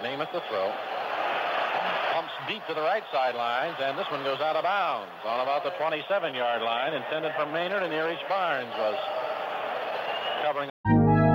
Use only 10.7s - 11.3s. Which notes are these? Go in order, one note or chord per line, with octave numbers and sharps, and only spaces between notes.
G#1 G#2 D#3 A#3 G5 A#5
E5 G#5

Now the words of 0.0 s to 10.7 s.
Name Namath the throw. Deep to the right sidelines, and this one goes out of bounds on about the 27-yard line. Intended for Maynard, and Erich Barnes was covering